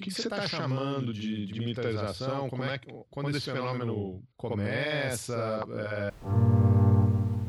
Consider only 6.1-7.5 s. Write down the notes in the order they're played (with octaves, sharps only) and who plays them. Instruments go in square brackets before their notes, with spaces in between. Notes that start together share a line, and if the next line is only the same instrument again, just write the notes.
[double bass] G2 A#2